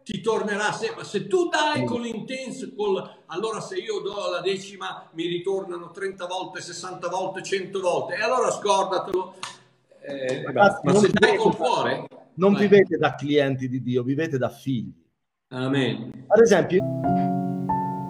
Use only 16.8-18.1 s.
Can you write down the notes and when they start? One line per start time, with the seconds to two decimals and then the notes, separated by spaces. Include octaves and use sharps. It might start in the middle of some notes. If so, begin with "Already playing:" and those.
Already playing: C3 E3 E5
17.04 C#3 F#3 F5
17.69 A5